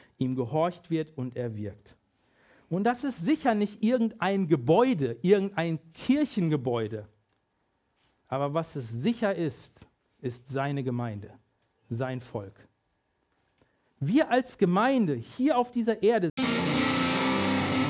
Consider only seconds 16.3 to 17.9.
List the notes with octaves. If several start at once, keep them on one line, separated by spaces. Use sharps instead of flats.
C4
F2 A#3
D3
C4
F2
G3
G2
D3
C4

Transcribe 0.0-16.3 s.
ihm gehorcht wird und er wirkt. Und das ist sicher nicht irgendein Gebäude, irgendein Kirchengebäude. Aber was es sicher ist, ist seine Gemeinde, sein Volk. Wir als Gemeinde hier auf dieser Erde